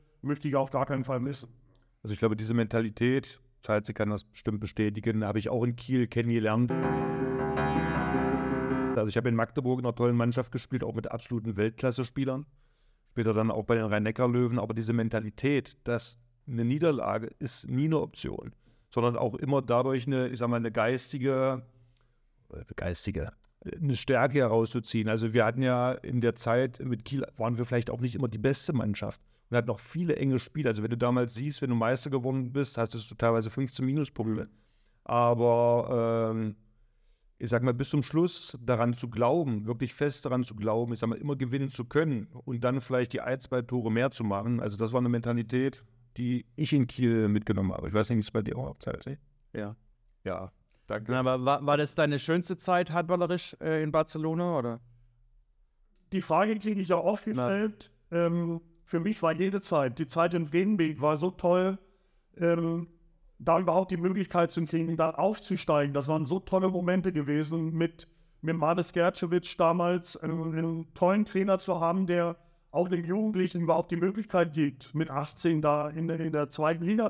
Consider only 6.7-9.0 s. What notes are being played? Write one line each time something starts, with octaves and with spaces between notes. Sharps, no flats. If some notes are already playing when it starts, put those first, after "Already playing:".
Already playing: C3 E3
D2
D2
C3
D2
D2
E3
C2
C3
C3
C3
C3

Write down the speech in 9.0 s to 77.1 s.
Also ich habe in Magdeburg in einer tollen Mannschaft gespielt, auch mit absoluten Weltklasse-Spielern. Später dann auch bei den Rhein-Neckar-Löwen. Aber diese Mentalität, dass eine Niederlage ist nie eine Option, sondern auch immer dadurch eine, ich sag mal, eine geistige, äh, geistige, eine Stärke herauszuziehen. Also wir hatten ja in der Zeit mit Kiel, waren wir vielleicht auch nicht immer die beste Mannschaft. Und hatten auch viele enge Spiele. Also wenn du damals siehst, wenn du Meister geworden bist, hast du teilweise 15 Minuspunkte. Aber ähm, ich sag mal, bis zum Schluss daran zu glauben, wirklich fest daran zu glauben, ich sag mal, immer gewinnen zu können und dann vielleicht die ein, zwei Tore mehr zu machen. Also das war eine Mentalität, die ich in Kiel mitgenommen habe. Ich weiß nicht, wie es bei dir auch abzählt. Ja. Ja, Danke. Aber war, war das deine schönste Zeit handballerisch äh, in Barcelona oder? Die Frage kriege ich ja oft gestellt. Ähm, für mich war jede Zeit, die Zeit in Venedig war so toll, ähm, da überhaupt die Möglichkeit zu kriegen, da aufzusteigen. Das waren so tolle Momente gewesen mit, mit Mades Gercevic damals, einen, einen tollen Trainer zu haben, der auch den Jugendlichen überhaupt die Möglichkeit gibt, mit 18 da in, in der zweiten Liga